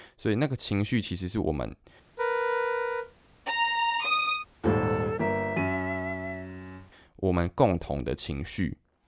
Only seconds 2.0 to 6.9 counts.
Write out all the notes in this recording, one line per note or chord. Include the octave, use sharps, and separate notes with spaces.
A#4 B4
A#5
D#6
D#1 G#1 D#2 A4
G1 A#3 A#4 E5
F#2 D#7